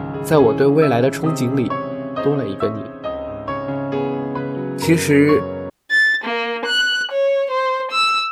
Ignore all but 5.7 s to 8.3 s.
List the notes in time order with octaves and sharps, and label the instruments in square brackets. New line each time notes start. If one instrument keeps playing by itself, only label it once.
[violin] A6
A#3
F#6
C#5
C5
E6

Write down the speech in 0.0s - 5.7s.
在我对未来的憧憬里，多了一个你。其实，